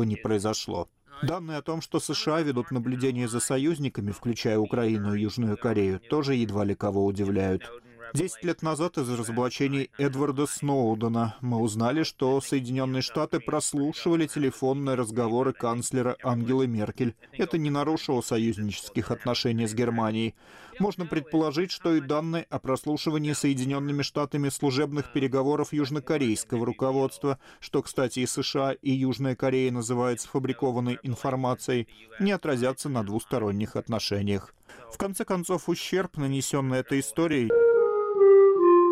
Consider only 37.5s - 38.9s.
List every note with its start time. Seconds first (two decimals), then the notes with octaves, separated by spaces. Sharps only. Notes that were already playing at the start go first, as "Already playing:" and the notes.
Already playing: A#4
37.75 G#4
38.16 G4
38.57 F4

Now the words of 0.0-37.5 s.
не произошло. Данные о том, что США ведут наблюдение за союзниками, включая Украину и Южную Корею, тоже едва ли кого удивляют. Десять лет назад из разоблачений Эдварда Сноудена мы узнали, что Соединенные Штаты прослушивали телефонные разговоры канцлера Ангелы Меркель. Это не нарушило союзнических отношений с Германией. Можно предположить, что и данные о прослушивании Соединенными Штатами служебных переговоров южнокорейского руководства, что, кстати, и США, и Южная Корея называют сфабрикованной информацией, не отразятся на двусторонних отношениях. В конце концов, ущерб, нанесенный этой историей,